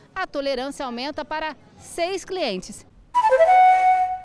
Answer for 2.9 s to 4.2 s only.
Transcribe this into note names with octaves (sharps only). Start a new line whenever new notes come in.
B5
A5
C5
E5
F#5